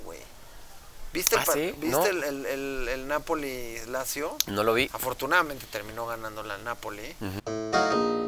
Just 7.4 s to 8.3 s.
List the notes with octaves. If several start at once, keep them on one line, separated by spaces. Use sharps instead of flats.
A2
A2 F#3 D#4 F#4 F5
A#1 D#4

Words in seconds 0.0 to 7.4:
güey. ¿Viste, el ¿Ah, sí? ¿viste No. el, el, el- el Napoli-Lazio? no lo vi. Afortunadamente terminó ganando la Napoli.